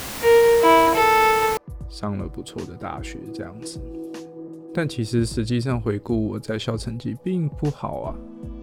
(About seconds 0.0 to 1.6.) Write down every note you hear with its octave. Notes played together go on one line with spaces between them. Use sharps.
A#4
E4
A4